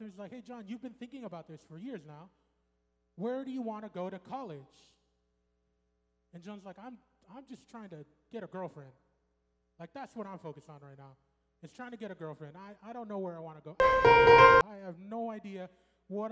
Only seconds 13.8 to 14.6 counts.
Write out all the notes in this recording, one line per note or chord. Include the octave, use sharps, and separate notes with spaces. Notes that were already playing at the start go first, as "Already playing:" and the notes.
Already playing: C5
A#4
A#4
C5